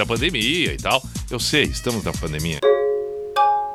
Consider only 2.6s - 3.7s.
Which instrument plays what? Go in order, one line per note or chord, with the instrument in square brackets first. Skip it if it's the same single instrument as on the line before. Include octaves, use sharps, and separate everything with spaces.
[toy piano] F#4 G#4 F5 [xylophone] C#5
[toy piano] C#5 [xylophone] G#5 D6 G6